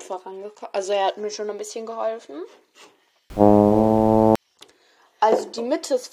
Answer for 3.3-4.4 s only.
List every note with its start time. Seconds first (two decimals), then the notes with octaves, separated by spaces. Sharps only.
3.39 G#2
3.71 A2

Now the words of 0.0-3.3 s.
vorangekommen. Also er hat mir schon ein bisschen geholfen.